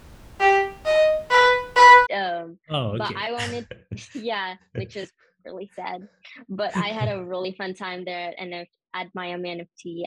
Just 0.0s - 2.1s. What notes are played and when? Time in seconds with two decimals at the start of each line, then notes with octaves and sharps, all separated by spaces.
0.40 G4
0.86 D#5
1.30 B4
1.76 B4